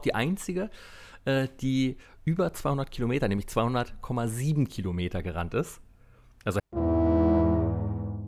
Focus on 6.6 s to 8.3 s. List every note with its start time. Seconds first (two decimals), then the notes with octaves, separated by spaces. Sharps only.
6.75 E2 G#2 E4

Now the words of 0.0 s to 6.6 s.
die einzige, äh, die über 200 Kilometer, nämlich 200,7 Kilometer gerannt ist. Also